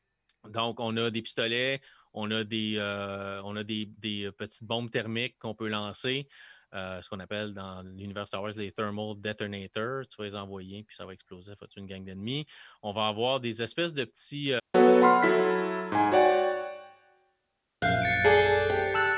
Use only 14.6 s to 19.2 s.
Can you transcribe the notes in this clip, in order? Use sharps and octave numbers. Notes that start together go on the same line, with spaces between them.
F#3 B3 F#4 A4 B4 C#5
F#5 B5 C6 F6
F#3 E4 A4 B6
G#2 G#5
F#4 C#5 D5 F#5 G5
A#1 F#2 F5 F#6 G6 C7
A6 C#7 D7
G#4 A4 D5
G4
A5 E6 F#6